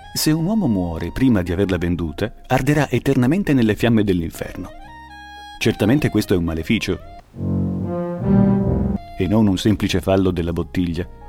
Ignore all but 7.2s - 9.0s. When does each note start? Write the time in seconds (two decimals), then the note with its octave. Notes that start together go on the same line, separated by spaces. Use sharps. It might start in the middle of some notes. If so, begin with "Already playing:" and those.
7.38 F#1
7.85 F3
8.21 A#1 D#2 B2 G3
8.59 F1 C2